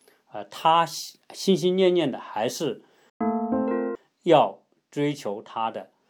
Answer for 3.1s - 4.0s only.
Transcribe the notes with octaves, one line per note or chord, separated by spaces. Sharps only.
A3 A#3
A3 C4
F4 A#4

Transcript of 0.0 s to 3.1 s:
啊，她心心念念的还是